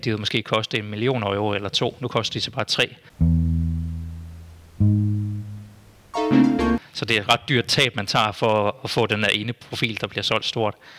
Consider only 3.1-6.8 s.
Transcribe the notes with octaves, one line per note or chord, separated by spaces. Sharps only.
E2
G#2
D#4 A4 E5 F5 A#5 C#6
C#3 A3 A#3 C4 D4 E4
F5
C#2 A#3 F4 A5 C#6 G6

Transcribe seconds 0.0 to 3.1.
de havde måske kostet en million euro eller to. Nu koster de så bare tre.